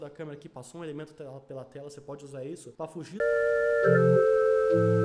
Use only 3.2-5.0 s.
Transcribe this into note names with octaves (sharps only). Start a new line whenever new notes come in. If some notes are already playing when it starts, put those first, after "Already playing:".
Already playing: A#4 D5
C3 F3 A4 C5
A2 F3